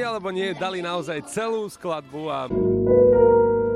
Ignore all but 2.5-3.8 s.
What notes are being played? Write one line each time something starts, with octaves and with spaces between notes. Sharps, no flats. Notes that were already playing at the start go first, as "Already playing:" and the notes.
Already playing: G#1 G#2 F#3 A#3 E4
B4
A#4